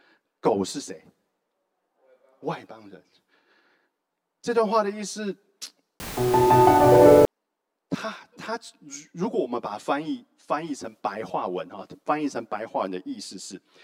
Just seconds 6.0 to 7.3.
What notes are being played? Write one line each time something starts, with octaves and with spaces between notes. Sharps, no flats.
B2
B2 A5
B2 A5
D4 F#5
D5
B2
B4
D4 A4